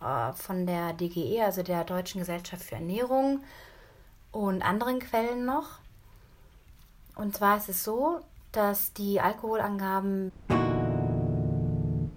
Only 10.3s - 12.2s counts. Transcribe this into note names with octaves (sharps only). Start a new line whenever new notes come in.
E2 A#2 D3 D#4 E4 F#4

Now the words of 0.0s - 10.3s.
äh, von der DGE, also der Deutschen Gesellschaft für Ernährung und anderen Quellen noch. Und zwar ist es so, dass die Alkoholangaben,